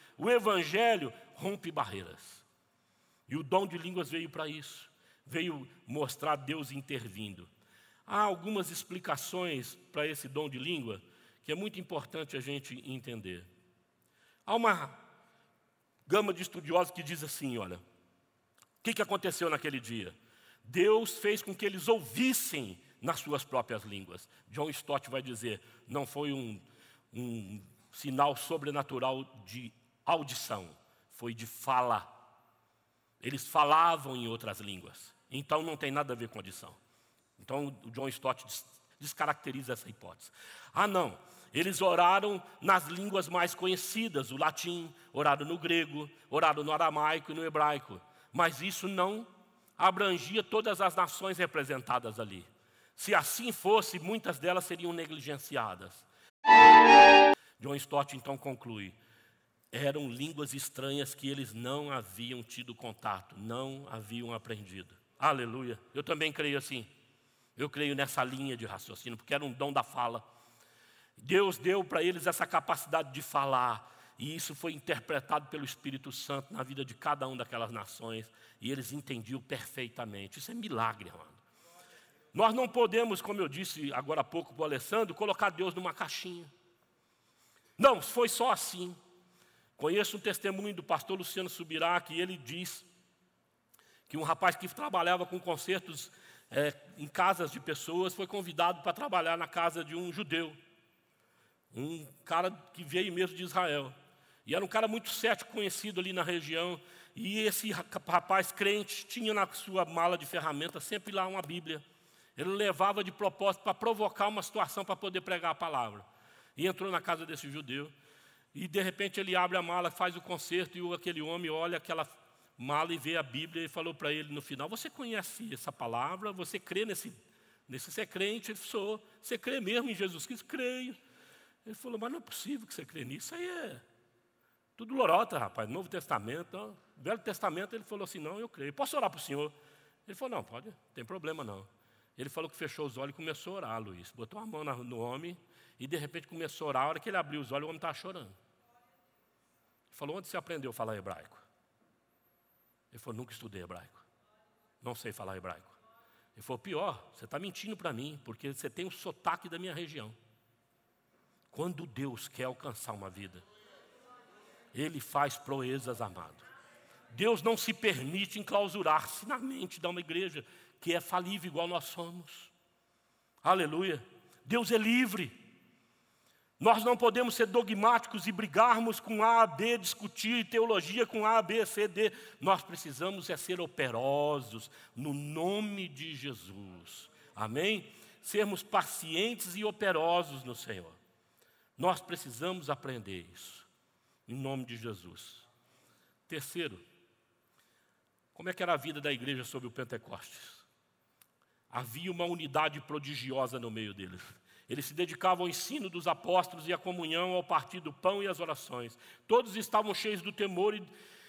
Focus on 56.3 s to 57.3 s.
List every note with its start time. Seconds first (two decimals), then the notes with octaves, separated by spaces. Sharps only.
56.47 A#3 D#4 F#4 A4 A5 B5
56.87 D4 G4 G#5 A#5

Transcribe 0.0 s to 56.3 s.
O evangelho rompe barreiras. E o dom de línguas veio para isso. Veio mostrar Deus intervindo. Há algumas explicações para esse dom de língua que é muito importante a gente entender. Há uma gama de estudiosos que diz assim: olha, o que, que aconteceu naquele dia? Deus fez com que eles ouvissem nas suas próprias línguas. John Stott vai dizer: não foi um, um sinal sobrenatural de audição, foi de fala. Eles falavam em outras línguas. Então não tem nada a ver com audição. Então o John Stott descaracteriza essa hipótese. Ah, não. Eles oraram nas línguas mais conhecidas, o latim, oraram no grego, oraram no aramaico e no hebraico. Mas isso não abrangia todas as nações representadas ali. Se assim fosse, muitas delas seriam negligenciadas.